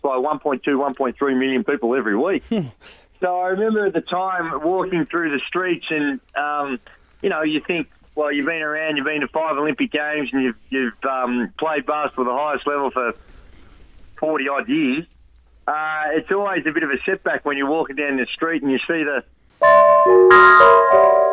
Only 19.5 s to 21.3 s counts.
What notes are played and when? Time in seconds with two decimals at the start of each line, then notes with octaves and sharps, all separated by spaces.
19.62 D5 E5 C6 A6
20.06 F#4 A#4 G#5
20.30 B5 C6 D#6 F6 G#6 A#6
20.60 A#4 C#5 E5 B5 C6
20.89 G4 C#5 D5 E5 F#5 C6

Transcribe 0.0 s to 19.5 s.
by 1.2, 1.3 million people every week. so I remember at the time walking through the streets, and um, you know, you think, well, you've been around, you've been to five Olympic games, and you've you've um, played basketball at the highest level for 40 odd years. Uh, it's always a bit of a setback when you're walking down the street and you see the